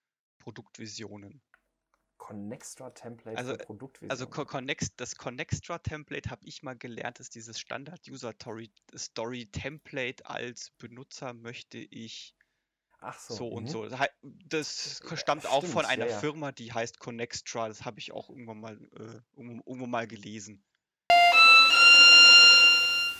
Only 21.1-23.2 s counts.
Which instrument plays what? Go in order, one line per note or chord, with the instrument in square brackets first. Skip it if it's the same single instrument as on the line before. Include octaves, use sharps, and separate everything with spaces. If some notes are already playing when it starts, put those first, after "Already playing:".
Already playing: [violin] F5
E6
F6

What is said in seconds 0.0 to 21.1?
Produktvisionen. Connextra-Template also, für Produktvisionen? Also Connext, das Connextra-Template habe ich mal gelernt, ist dieses Standard-User-Story-Template als Benutzer möchte ich Ach so, so und mhm. so. Das stammt ja, auch stimmt, von einer ja, ja. Firma, die heißt Connextra. Das habe ich auch irgendwann mal, äh, irgendwo, irgendwo mal gelesen.